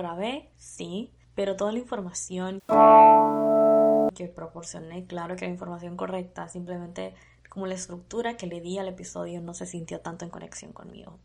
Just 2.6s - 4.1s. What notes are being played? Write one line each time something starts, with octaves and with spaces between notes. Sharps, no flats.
D3 A3 E4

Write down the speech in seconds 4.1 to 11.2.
que proporcioné, claro que la información correcta, simplemente como la estructura que le di al episodio no se sintió tanto en conexión conmigo.